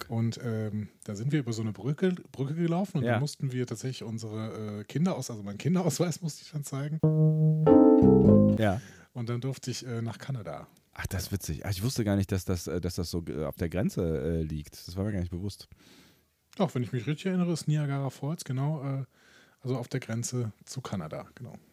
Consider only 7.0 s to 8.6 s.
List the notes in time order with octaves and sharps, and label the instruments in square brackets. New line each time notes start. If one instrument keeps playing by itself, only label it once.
[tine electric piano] D#3
[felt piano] C4 D4 D#4 [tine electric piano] A4
[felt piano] C2 G#4
G#1 C5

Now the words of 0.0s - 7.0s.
Und ähm, da sind wir über so eine Brücke, Brücke gelaufen und ja. da mussten wir tatsächlich unsere äh, Kinder aus, also meinen Kinderausweis musste ich dann zeigen.